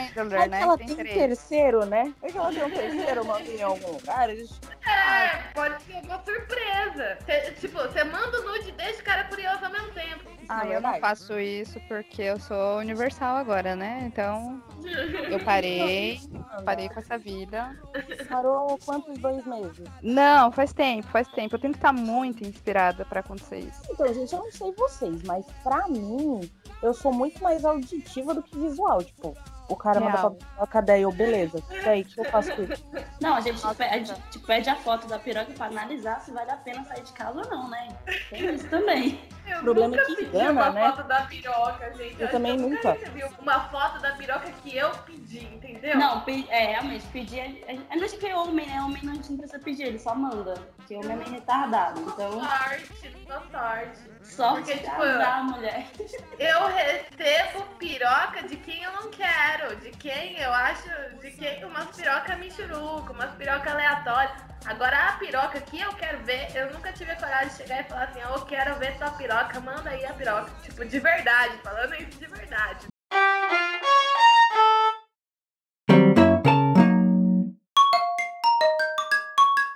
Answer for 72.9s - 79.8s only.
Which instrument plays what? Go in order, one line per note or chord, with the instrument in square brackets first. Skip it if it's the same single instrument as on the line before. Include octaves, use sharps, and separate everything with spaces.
[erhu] G4
F4
C#5
A#5
A4
[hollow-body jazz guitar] D#3 F#3 G3 C4
F#2 A#3 E4 C#5 E5
C#3 A#4 A5
F#3 A#3 D#4
[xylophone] C#6
F5
C7
A#5
D#5
G6
D6
G#6
C#6
G#6